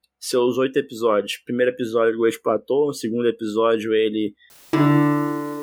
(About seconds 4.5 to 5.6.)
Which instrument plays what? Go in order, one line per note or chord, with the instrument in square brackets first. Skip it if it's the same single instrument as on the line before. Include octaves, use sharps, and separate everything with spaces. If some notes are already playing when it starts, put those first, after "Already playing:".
[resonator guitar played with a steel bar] D3 [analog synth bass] E4